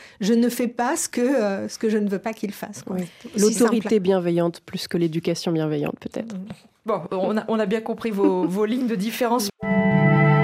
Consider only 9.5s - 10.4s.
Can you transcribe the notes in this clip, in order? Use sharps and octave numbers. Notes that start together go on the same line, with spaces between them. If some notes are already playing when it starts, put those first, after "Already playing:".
G3 A4 E5 G5 B5
F#3
E3
D3
E3
D3